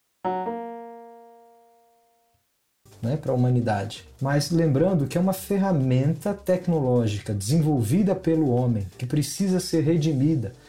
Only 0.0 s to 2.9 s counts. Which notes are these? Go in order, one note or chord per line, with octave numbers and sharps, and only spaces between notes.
F#3
A#3